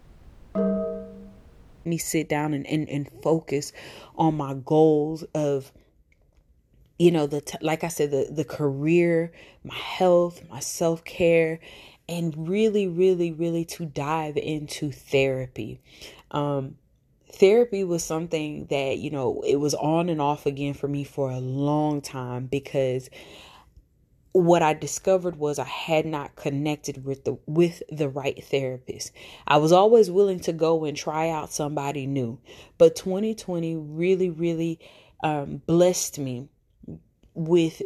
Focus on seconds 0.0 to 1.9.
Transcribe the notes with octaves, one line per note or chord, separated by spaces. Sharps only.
G3 G#4 A#4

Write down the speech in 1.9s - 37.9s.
me sit down and, and, and focus on my goals of, you know, the, t- like I said, the, the career, my health, my self care, and really, really, really to dive into therapy. Um, therapy was something that, you know, it was on and off again for me for a long time because what I discovered was I had not connected with the with the right therapist. I was always willing to go and try out somebody new, but 2020 really, really um, blessed me with